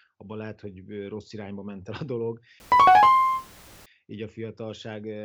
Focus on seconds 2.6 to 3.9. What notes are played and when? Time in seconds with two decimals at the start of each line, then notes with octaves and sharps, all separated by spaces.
2.72 B5
2.80 C#6
2.87 F#5
2.95 G#5
3.03 C6